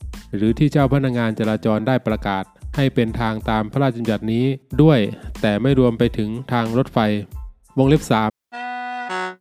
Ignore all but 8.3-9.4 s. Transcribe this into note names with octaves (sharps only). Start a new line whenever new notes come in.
B3
F#3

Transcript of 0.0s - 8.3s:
หรือที่เจ้าพนักงานจราจรได้ประกาศให้เป็นทางตามพระราชบัญญัตินี้ด้วยแต่ไม่รวมไปถึงทางรถไฟวงเล็บ